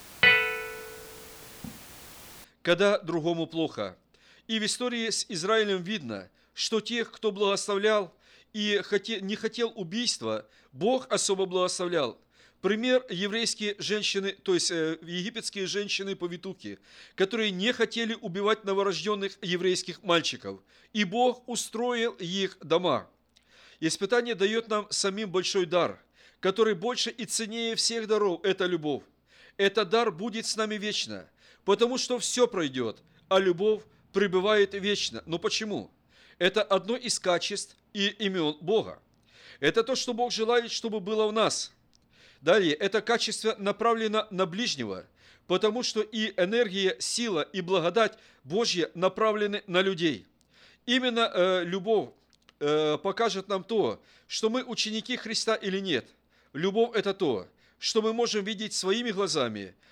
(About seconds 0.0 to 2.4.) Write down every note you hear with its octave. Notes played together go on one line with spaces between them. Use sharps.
A4 B4 F#5